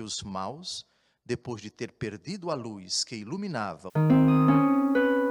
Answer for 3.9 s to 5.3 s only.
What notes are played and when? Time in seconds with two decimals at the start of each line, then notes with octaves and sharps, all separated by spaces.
3.95 D#3
4.10 C4
4.28 D#6
4.48 C#4
4.95 B4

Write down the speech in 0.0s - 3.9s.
os maus, depois de ter perdido a luz que iluminava